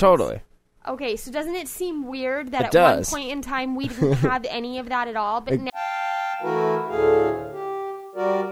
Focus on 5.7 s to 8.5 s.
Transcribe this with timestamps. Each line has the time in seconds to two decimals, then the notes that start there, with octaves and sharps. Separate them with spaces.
5.75 F5 G5 A5
6.42 E3 A3 E4 F#4 A#4 B4
6.88 D2 A2 D3 A3 G#4 F5
7.52 G4
8.15 G3 F#4 A#4 D5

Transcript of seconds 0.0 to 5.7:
totally Okay, so doesn't it seem weird that It at does. one point in time we didn't have any of that at all, but It now